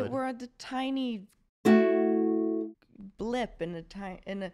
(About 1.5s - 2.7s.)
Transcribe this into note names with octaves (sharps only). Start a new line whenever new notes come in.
A3 E4 F#4